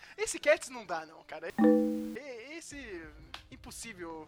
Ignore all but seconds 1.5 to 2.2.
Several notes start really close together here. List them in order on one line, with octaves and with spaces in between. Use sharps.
A3 D#4 B4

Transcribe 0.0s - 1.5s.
esse Cats não dá, não, cara.